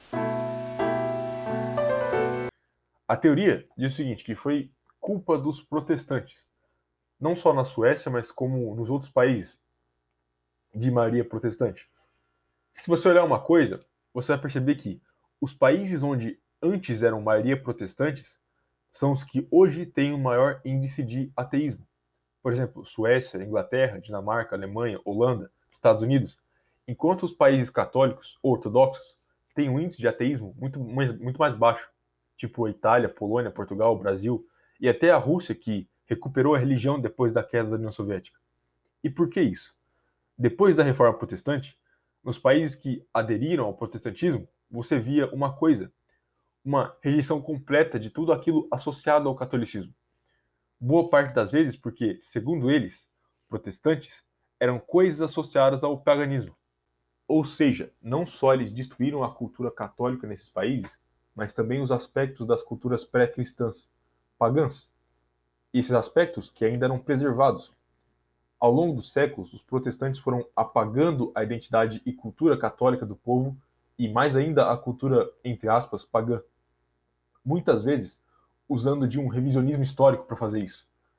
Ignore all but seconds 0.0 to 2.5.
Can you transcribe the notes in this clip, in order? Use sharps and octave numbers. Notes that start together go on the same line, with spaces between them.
B2 A3 E4
B2 A3 E4 G4
B2 A3
D5
C5
B4
B2 A3 F#4 A4